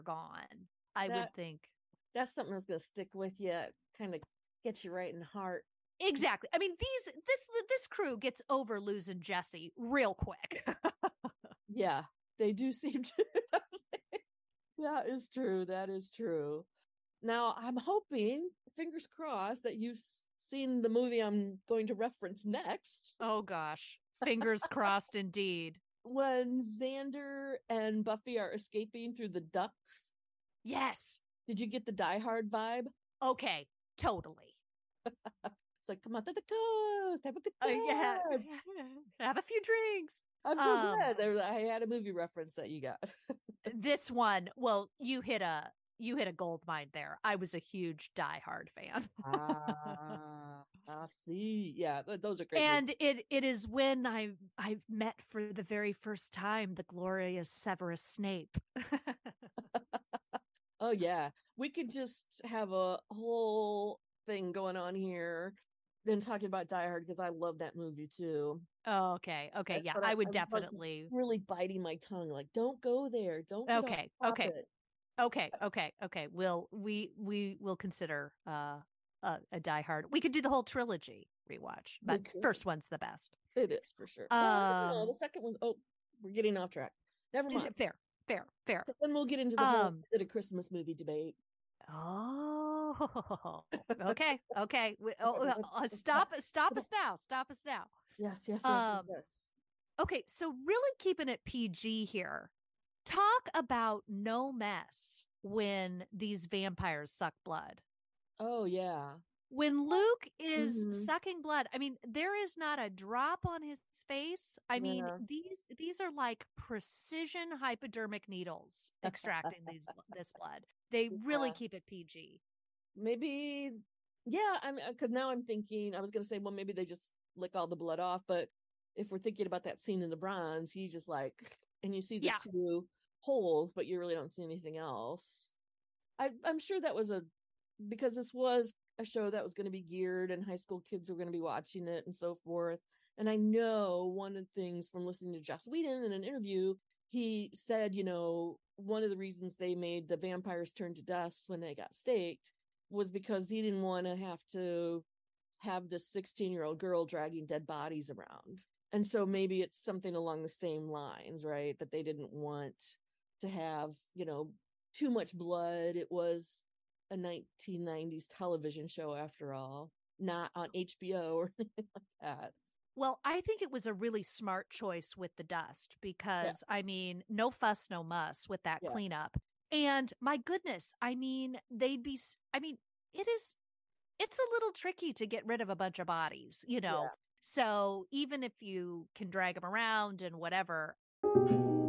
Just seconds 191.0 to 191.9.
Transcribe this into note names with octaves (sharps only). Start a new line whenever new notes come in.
G#4
B2 G4
B2
D#4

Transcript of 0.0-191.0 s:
gone, I That- would think that's something that's going to stick with you, kind of get you right in the heart. Exactly. I mean, these this this crew gets over losing Jesse real quick. Yeah, they do seem to. that is true. That is true. Now, I'm hoping, fingers crossed, that you've seen the movie I'm going to reference next. oh gosh. Fingers crossed indeed. When Xander and Buffy are escaping through the ducks, Yes. did you get the Die Hard vibe? Okay. Totally. It's like, come out to the coast, have a good Uh, time. yeah. Have a few drinks. I'm so Um, glad there, I had a movie reference that you got. This one, well, you hit a you hit a gold mine there. I was a huge Die Hard fan. ah, I see. Yeah, those are great. movies. and it it is when I I've met for the very first time the glorious Severus Snape. Oh yeah, we could just have a whole thing going on here, then talking about Die Hard because I love that movie too. oh, okay. Okay. Yeah. I I- would I like- definitely Really biting my tongue, like don't go there, don't. Okay, okay. topic." Okay, okay, okay. We'll we we will consider uh a, a Die Hard. We could do the whole trilogy rewatch, but first one's the best. It is for sure. Well, no, Um, the second one's. Oh, we're getting off track. Never mind. fair? Fair, fair. Then we'll get into the whole Um, is it a Christmas movie debate. Oh, okay, okay. Oh, uh, stop, stop us now. Stop us now. Yes, yes, yes, um, yes. Okay, so really keeping it PG here. Talk about no mess when these vampires suck blood. Oh yeah. when Luke is Mhm. sucking blood, I mean, there is not a drop on his face. I mean, Yeah. these these are like precision hypodermic needles extracting these this blood. They really keep it PG. maybe yeah i'm because uh, now i'm thinking i was going to say well maybe they just lick all the blood off but if we're thinking about that scene in the bronze he just like and you see the Yeah. two holes but you really don't see anything else I, i'm sure that was a because this was a show that was going to be geared and high school kids were going to be watching it and so forth and i know one of the things from listening to joss whedon in an interview he said you know one of the reasons they made the vampires turn to dust when they got staked was because he didn't want to have to have this 16 year old girl dragging dead bodies around. And so maybe it's something along the same lines, right? That they didn't want to have, you know, too much blood. It was a 1990s television show after all, not on HBO or anything like that. Well, I think it was a really smart choice with the dust because I mean, no fuss, no muss with that Yeah. cleanup. And my goodness, I mean, they'd be, I mean, it is, it's a little tricky to get rid of a bunch of bodies, you know? Yeah. So even if you can drag them around and whatever,